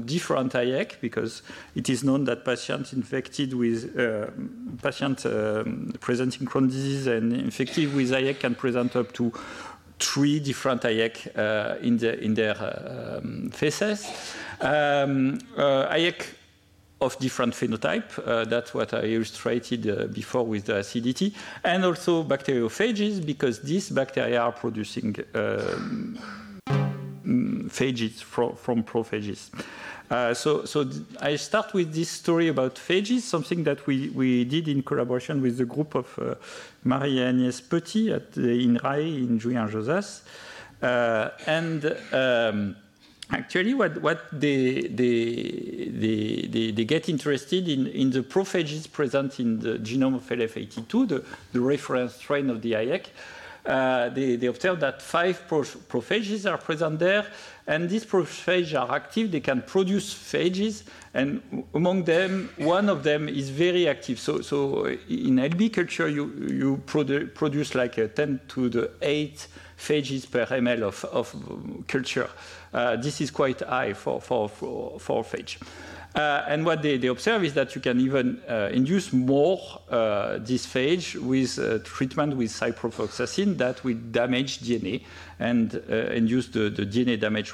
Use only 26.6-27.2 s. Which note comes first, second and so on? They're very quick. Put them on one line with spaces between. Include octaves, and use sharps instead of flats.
C4 C#3 G3